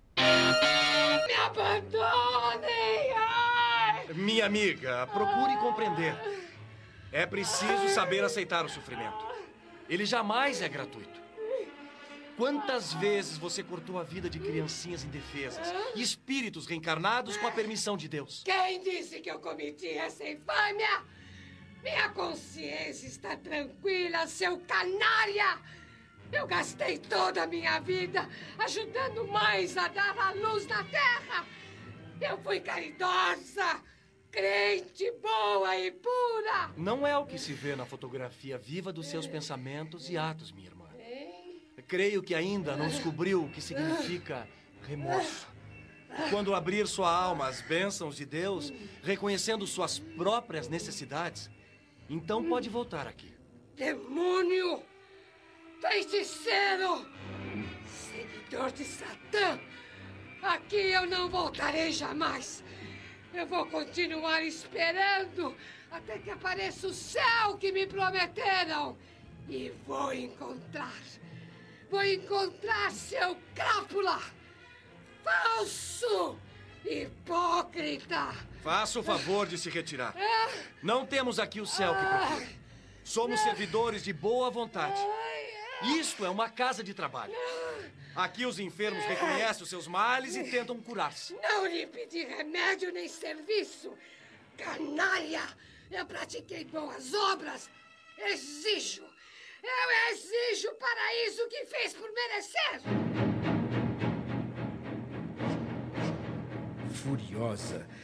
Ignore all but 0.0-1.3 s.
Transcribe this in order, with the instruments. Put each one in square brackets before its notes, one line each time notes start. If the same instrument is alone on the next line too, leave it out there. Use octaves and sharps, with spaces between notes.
[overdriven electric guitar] C3 F3 [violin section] D#5 F6
[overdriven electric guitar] D3 F#5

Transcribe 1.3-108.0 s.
me abandonem! Ai! Minha amiga, procure compreender. É preciso saber aceitar o sofrimento. Ele jamais é gratuito. Quantas vezes você cortou a vida de criancinhas indefesas e espíritos reencarnados com a permissão de Deus? Quem disse que eu cometi essa infâmia? Minha consciência está tranquila, seu canalha! Eu gastei toda a minha vida ajudando mães a dar a luz na terra! Eu fui caridosa, crente, boa e pura! Não é o que se vê na fotografia viva dos seus pensamentos e atos, minha irmã. Creio que ainda não descobriu o que significa remorso. Quando abrir sua alma às bênçãos de Deus, reconhecendo suas próprias necessidades, Então pode voltar aqui. Demônio! Feiticeiro! Seguidor de Satã! Aqui eu não voltarei jamais. Eu vou continuar esperando até que apareça o céu que me prometeram. E vou encontrar. Vou encontrar seu crápula! Falso! Hipócrita! Faça o favor de se retirar. Não temos aqui o céu que procura. Somos servidores de boa vontade. Isto é uma casa de trabalho. Aqui os enfermos reconhecem os seus males e tentam curar-se. Não lhe pedi remédio nem serviço. Canalha! Eu pratiquei boas obras. Exijo. Eu exijo o paraíso que fez por merecer. Furiosa,